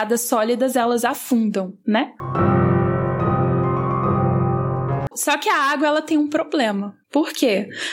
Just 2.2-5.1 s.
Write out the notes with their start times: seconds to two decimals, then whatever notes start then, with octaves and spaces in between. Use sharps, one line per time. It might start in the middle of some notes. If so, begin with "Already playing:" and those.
Already playing: G1 F2 C3 F3 C6 C#6
2.35 G1 F2 C3 F3 E6
3.19 G1 F2 C3 F3 D#6
3.63 C6
3.77 C#6
3.91 D6
4.03 G1 F2 C3 F3 D#6
4.88 C#3